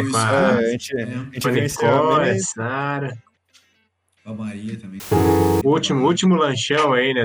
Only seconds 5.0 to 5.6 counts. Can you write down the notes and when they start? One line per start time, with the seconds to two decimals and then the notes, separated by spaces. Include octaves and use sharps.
5.11 F#2 G#4
5.15 E3 A4
5.27 G#4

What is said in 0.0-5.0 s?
Com É, a, a gente, É, a gente com a a Nicole, a. Sara. A Maria também.